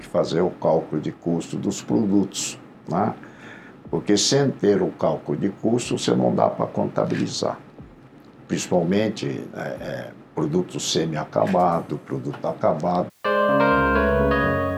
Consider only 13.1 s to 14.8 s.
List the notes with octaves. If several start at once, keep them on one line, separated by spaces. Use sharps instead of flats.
G#3 C5 D5
C#3
A#4 C5
C#2
A3 B4 C#5
C#3
C#5 D#5
F#2